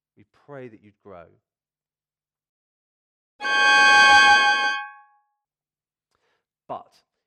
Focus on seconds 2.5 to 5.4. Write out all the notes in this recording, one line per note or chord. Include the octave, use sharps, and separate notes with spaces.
G#5 C#6 G6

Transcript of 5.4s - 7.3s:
But